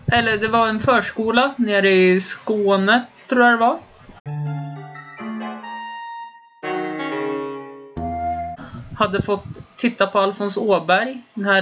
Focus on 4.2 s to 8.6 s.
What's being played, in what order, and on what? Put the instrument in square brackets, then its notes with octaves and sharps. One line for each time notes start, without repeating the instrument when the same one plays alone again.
[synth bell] D3 G#5 A5
C#4 F5 A5
G4 F#5
E6 A#6 B6
A3 F4 G#4 D5 A5 D7
C5 D5 E5 F#5 G#5 C6
[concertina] A#5
[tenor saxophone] D#3 [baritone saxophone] F#3
[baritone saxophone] C#4
C#3
[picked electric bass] E2 [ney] F5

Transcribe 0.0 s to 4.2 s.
eller det var en förskola nere i Skåne, tror jag det var.